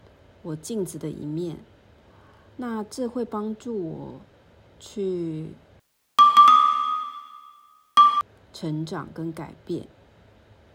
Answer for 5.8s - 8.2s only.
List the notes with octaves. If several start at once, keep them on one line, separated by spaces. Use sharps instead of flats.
D6
D6
D#6
D6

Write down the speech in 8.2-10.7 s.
成长跟改变，